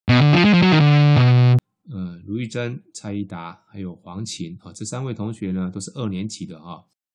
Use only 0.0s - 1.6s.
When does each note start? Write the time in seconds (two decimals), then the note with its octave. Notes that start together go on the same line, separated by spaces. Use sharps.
0.09 B2
0.21 D3
0.33 F3
0.45 G#3
0.54 F3
0.62 F#3
0.72 D#3
0.80 D3
1.16 B2